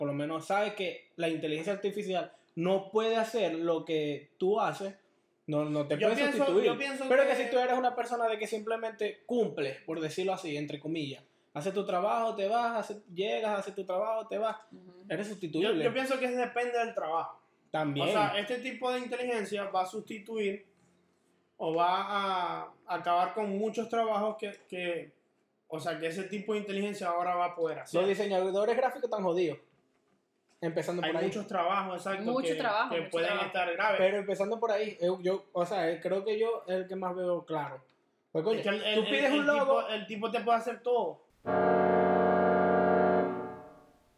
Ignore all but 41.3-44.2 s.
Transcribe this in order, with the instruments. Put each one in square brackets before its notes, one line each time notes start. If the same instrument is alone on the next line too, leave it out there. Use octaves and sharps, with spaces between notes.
[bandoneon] F#2 B2 D3 A#3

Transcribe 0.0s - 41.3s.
por lo menos sabes que la inteligencia artificial no puede hacer lo que tú haces, no, no te Yo puede pienso- sustituir. yo pienso Pero que- que si tú eres una persona de que simplemente cumple, por decirlo así, entre comillas, haces tu trabajo, te vas, haces- llegas, haces tu trabajo, te vas, eres Yo, sustituible. yo pienso que depende del trabajo. También. O sea, este tipo de inteligencia va a sustituir o va a acabar con muchos trabajos que, que o sea, que ese tipo de inteligencia ahora va a poder hacer. Los diseñadores gráficos están jodidos. Empezando Hay por ahí. muchos trabajos, exacto, Mucho que, trabajo, que mucho pueden trabajo. estar graves. Pero empezando por ahí, yo, yo- o sea, creo que yo es el que más veo claro. Pues, coño, Es que el, el- tú pides el- un logo. tipo, el tipo te puede hacer todo.